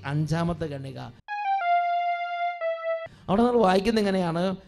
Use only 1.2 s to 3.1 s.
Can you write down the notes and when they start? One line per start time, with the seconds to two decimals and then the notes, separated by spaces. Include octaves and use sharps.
1.28 G#5
1.45 G5
1.61 F5
2.61 E5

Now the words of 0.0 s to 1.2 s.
അഞ്ചാമത്തെ ഗണിക